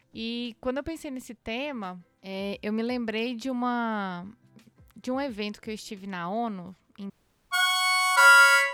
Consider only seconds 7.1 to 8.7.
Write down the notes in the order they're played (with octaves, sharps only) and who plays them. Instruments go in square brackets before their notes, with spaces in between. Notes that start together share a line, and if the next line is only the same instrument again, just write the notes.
[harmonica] F#5 C#6
[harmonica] C#5 B5 [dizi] F6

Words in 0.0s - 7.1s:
E quando eu pensei nesse tema, é, eu me lembrei de uma de um evento que eu estive na ONU em